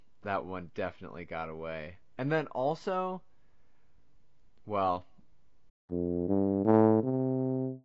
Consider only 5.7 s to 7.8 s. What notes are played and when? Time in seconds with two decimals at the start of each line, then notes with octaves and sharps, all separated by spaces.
5.91 F2
6.29 G2
6.65 A2
7.03 C3